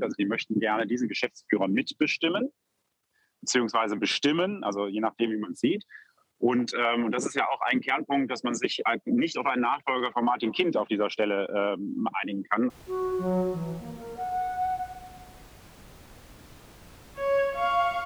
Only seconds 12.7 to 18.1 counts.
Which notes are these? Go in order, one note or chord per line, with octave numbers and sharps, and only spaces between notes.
F#4
F#3
E3
A#3
A#4
F#5
C#5
F5 C#6